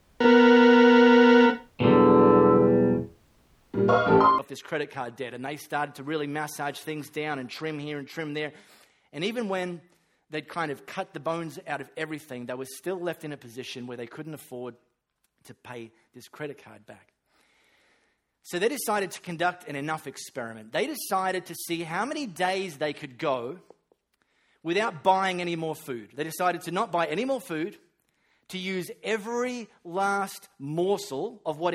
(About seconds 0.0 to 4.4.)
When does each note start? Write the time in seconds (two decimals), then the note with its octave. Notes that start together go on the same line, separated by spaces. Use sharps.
0.20 B3 A#4
1.80 E2 B2 D3 F#3 G3
3.74 A#2 G3
3.88 B4 D#5 F5 C#6 F6
4.06 A1 G4 A4
4.20 C6 D6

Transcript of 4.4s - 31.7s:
off this credit card debt. And they started to really massage things down and trim here and trim there. And even when they'd kind of cut the bones out of everything, they were still left in a position where they couldn't afford to pay this credit card back. So they decided to conduct an enough experiment. They decided to see how many days they could go without buying any more food. They decided to not buy any more food, to use every last morsel of what